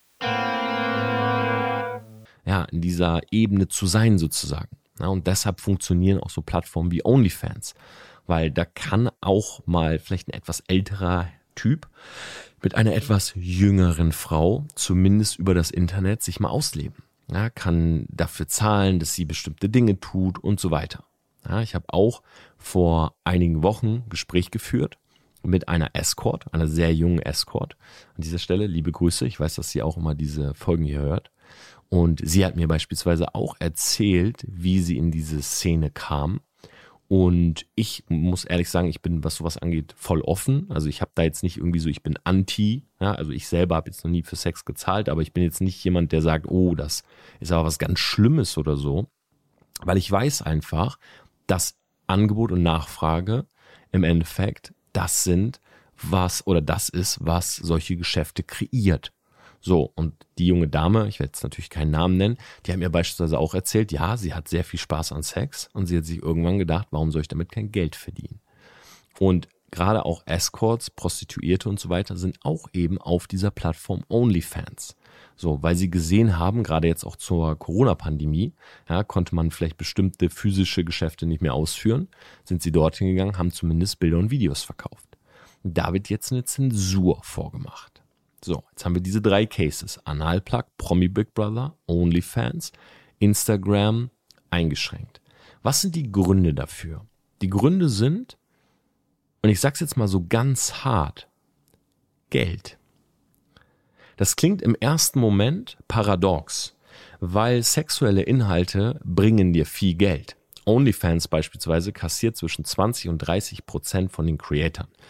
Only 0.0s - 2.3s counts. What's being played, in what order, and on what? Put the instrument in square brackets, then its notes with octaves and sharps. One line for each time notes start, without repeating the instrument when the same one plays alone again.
[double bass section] A2 [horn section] A#3 [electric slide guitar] C4 [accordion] B4 F#5